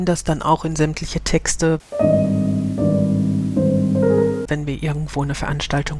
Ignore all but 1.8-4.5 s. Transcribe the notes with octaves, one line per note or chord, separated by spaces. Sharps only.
D5
G#1 G2 D#3 D#5
G#1 G2 D#3 D5
G#1 G2 D#3 C5
C5
A#4
G#4
A#4